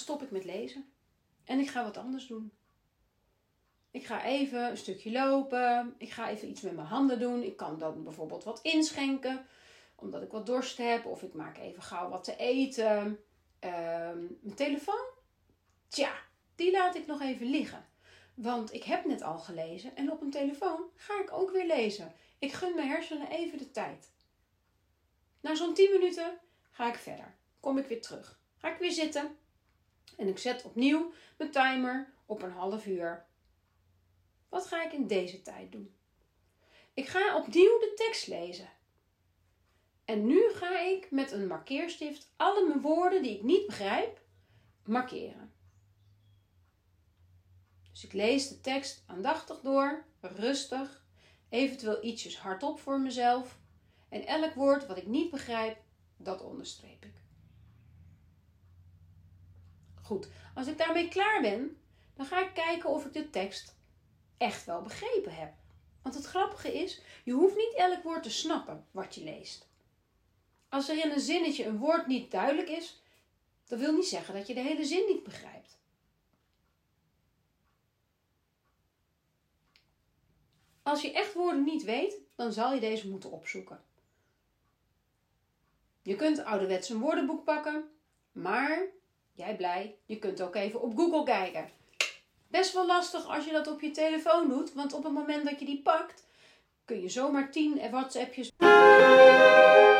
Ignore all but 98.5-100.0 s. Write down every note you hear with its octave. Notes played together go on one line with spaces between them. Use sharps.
F4 G#4
C5
C4 C5
G5
D#5
G5
G#4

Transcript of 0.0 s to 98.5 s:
stop ik met lezen. En ik ga wat anders doen. Ik ga even een stukje lopen. Ik ga even iets met mijn handen doen. Ik kan dan bijvoorbeeld wat inschenken, omdat ik wat dorst heb. Of ik maak even gauw wat te eten. Ehm, mijn telefoon, tja, die laat ik nog even liggen. Want ik heb net al gelezen en op een telefoon ga ik ook weer lezen. Ik gun mijn hersenen even de tijd. Na zo'n 10 minuten ga ik verder. Kom ik weer terug. Ga ik weer zitten. En ik zet opnieuw mijn timer op een half uur. Wat ga ik in deze tijd doen? Ik ga opnieuw de tekst lezen. En nu ga ik met een markeerstift alle mijn woorden die ik niet begrijp markeren. Dus ik lees de tekst aandachtig door, rustig, eventueel ietsjes hardop voor mezelf. En elk woord wat ik niet begrijp, dat onderstreep ik. Goed, als ik daarmee klaar ben, dan ga ik kijken of ik de tekst echt wel begrepen heb. Want het grappige is, je hoeft niet elk woord te snappen wat je leest. Als er in een zinnetje een woord niet duidelijk is, dat wil niet zeggen dat je de hele zin niet begrijpt. Als je echt woorden niet weet, dan zal je deze moeten opzoeken. Je kunt ouderwets een woordenboek pakken, maar jij blij, je kunt ook even op Google kijken. Best wel lastig als je dat op je telefoon doet, want op het moment dat je die pakt, kun je zomaar 10 WhatsAppjes